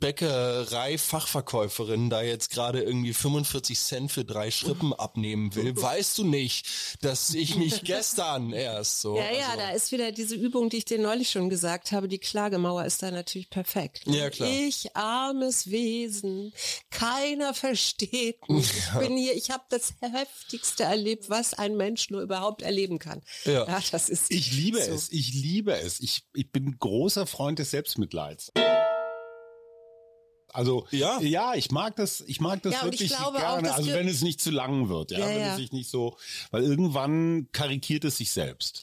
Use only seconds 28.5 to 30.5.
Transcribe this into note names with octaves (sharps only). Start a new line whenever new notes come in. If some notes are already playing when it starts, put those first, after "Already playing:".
A#4 E5 A5